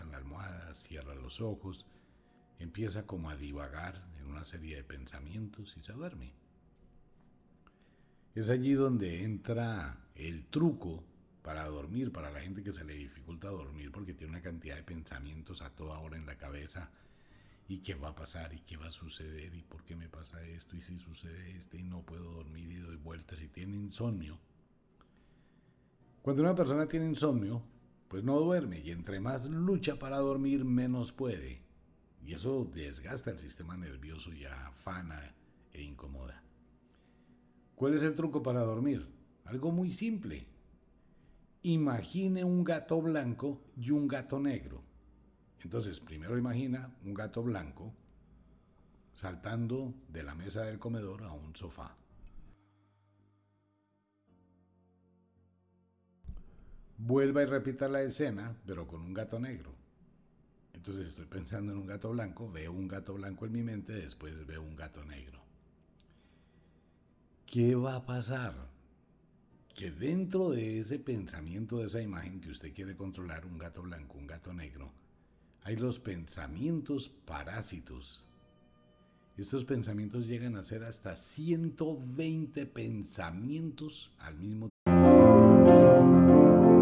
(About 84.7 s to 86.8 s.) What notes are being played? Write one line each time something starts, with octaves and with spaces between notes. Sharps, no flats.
F2
F3 D4 F4
A2
G3 C4
F2
F3 D4 F4
C3
F3 C4
F2
D3 A3 D4 F4
F2
C3 A3 F4